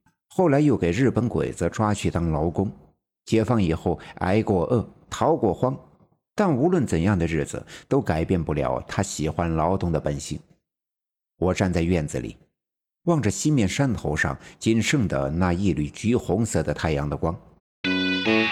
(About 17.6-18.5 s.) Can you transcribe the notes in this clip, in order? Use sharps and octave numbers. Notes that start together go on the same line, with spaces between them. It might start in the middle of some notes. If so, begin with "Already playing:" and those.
F#2 B4
A2 F#4 G#5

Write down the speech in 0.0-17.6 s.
后来又给日本鬼子抓去当劳工。解放以后挨过饿，逃过荒，但无论怎样的日子都改变不了他喜欢劳动的本性。我站在院子里，望着西面山头上仅剩的那一缕橘红色的太阳的光，